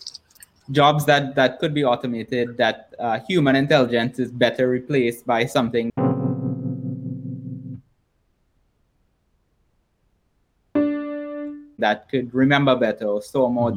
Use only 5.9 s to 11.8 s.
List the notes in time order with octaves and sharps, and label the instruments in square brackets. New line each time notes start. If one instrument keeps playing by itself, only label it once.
[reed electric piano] A#2 C#3 F3 F#3 B3 C4
[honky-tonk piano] D4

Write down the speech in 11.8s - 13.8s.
that could remember better or store more Mhm.